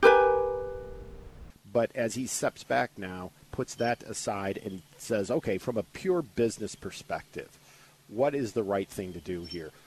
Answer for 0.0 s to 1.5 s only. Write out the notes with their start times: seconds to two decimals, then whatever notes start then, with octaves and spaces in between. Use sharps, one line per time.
0.03 G4 A#4 B4 G#5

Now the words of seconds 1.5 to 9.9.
But as he steps back now, puts that aside and says, okay, from a pure business perspective, what is the right thing to do here?